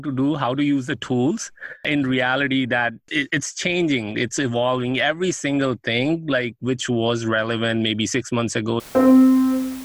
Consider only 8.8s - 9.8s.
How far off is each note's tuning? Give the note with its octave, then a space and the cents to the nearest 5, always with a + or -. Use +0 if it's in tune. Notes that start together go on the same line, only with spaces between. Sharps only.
C4 -10